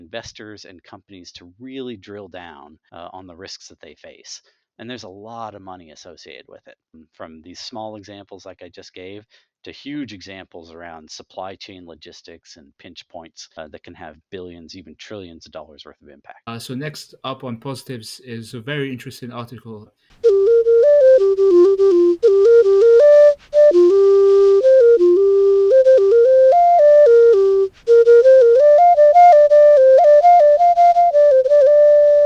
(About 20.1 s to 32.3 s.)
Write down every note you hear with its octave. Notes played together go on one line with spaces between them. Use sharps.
A#4
G4
A#4
A#4
D5
C5
G4
G4
F4
G4
G4
F4
A#4
G4
A#4
G4
A#4
D5
D5
F4
G4
C5
A#4
F4
G4
C5
C5
G4
A#4
C5
F5
D5
A#4
G4
A#4
A#4
C5
A#4
C5
D5
F5
D5
F5
D5
D5
C5
F5
D5
F5
D5
F5
F5
F5
D5
C5
C5
D5
C5
D5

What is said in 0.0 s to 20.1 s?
investors and companies to really drill down uh, on the risks that they face. And there's a lot of money associated with it, from these small examples like I just gave to huge examples around supply chain logistics and pinch points uh, that can have billions, even trillions of dollars worth of impact. Uh, so, next up on positives is a very interesting article